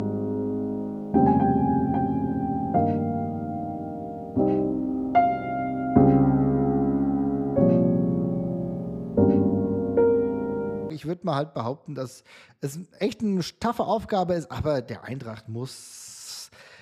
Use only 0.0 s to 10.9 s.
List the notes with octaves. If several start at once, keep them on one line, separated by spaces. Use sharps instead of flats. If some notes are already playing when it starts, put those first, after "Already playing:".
Already playing: G#1 G#2 G3
F1 D#2 C#3 G3 C4 G5
G#5
G5
G5
G2 D#3 A#3 D#4 F5
C2 C3 G3 C4 D#4
F5
C#2 C#3 G3 C4
C2 A#2 F3 C#5
G#1 G2 G3 A#3 C#4 A#4
A#4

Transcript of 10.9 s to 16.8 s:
Ich würde mal halt behaupten, dass es echt eine taffe Aufgabe ist, aber der Eintracht muss